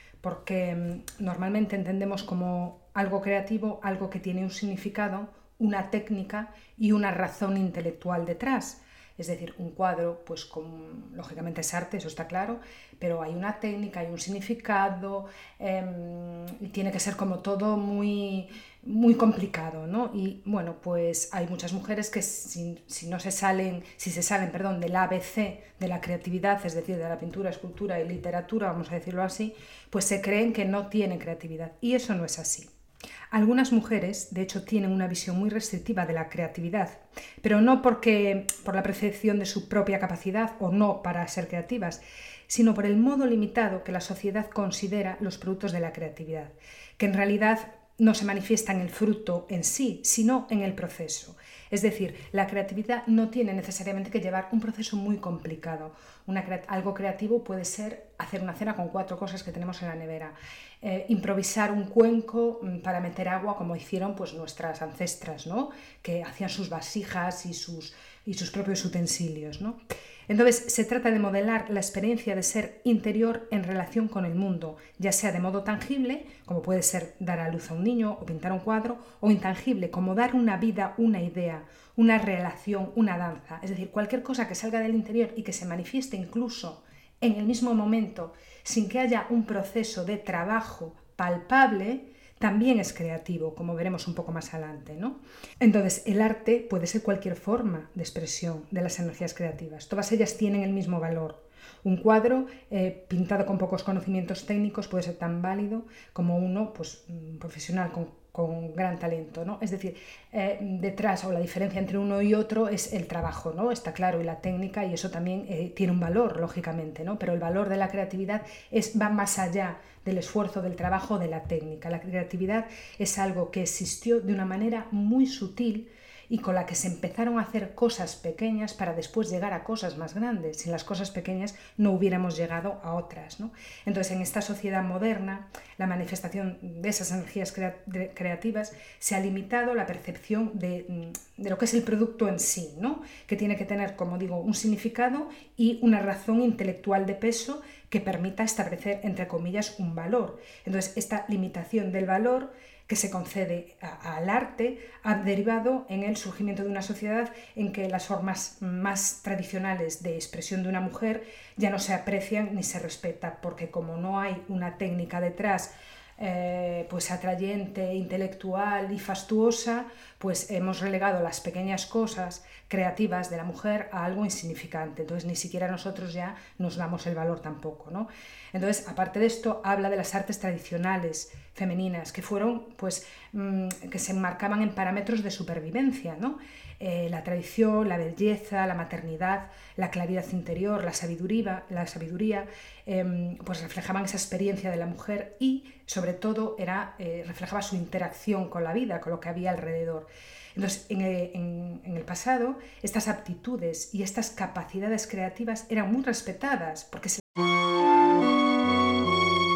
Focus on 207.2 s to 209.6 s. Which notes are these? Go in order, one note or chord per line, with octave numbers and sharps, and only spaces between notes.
F3 C#6
D4 A5
B3 C#6
F#2 C#6
F3 C#6